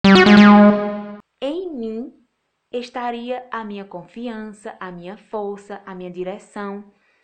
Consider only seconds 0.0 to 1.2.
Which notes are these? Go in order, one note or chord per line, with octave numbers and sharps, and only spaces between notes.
G3
F#4
G#3
G#3